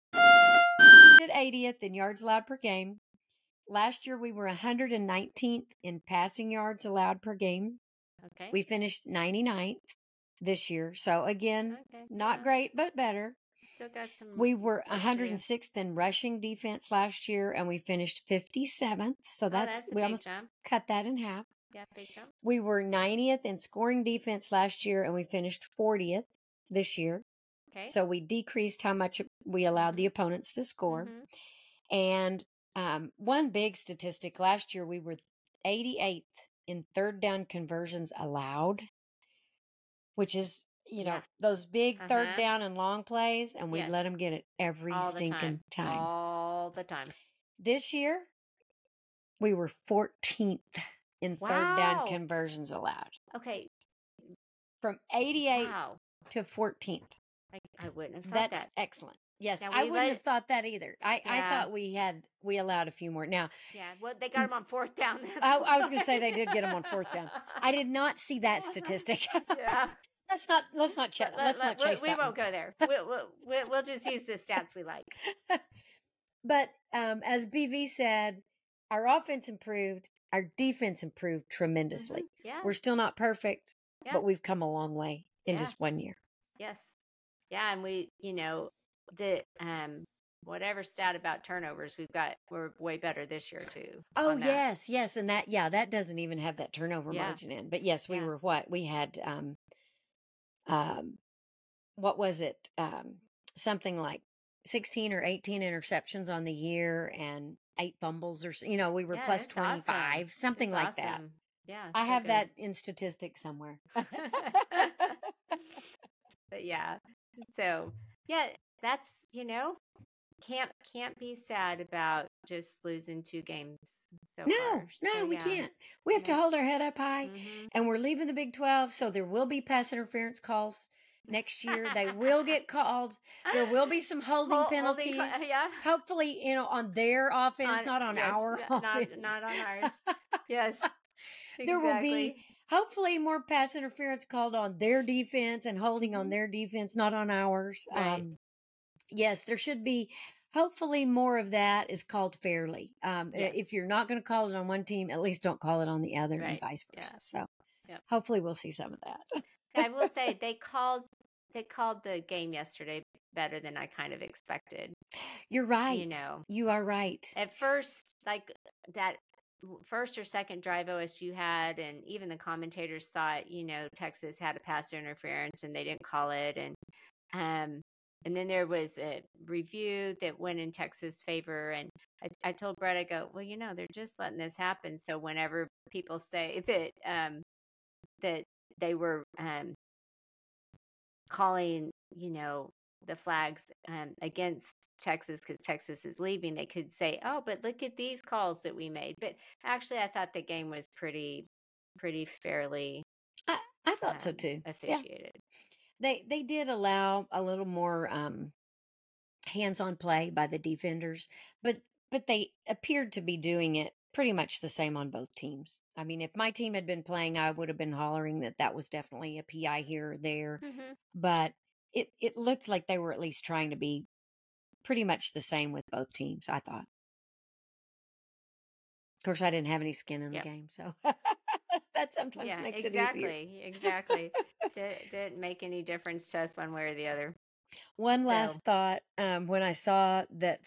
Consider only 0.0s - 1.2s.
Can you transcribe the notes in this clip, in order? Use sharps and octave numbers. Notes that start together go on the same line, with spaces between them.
F5
G6